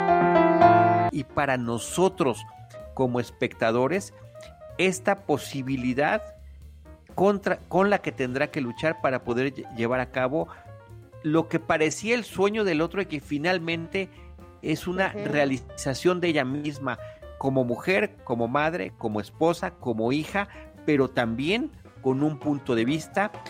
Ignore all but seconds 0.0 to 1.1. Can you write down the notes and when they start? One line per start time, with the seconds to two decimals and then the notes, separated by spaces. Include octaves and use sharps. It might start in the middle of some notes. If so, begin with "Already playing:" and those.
Already playing: F3 G4
0.08 F4
0.21 F3
0.35 E4
0.61 A2 F4